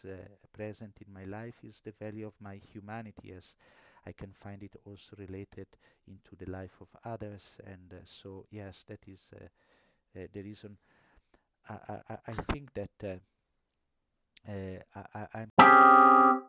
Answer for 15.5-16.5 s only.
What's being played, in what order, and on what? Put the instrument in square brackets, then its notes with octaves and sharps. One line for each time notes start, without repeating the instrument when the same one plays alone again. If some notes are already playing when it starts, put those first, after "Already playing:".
[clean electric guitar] C4 C#4 G4 G#4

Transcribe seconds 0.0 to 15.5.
uh, present in my life is the value of my humanity, as I can find it also related into the life of others. And uh, so, yes, that is uh, uh, the reason. I, I, I think that. Uh, uh, I, I'm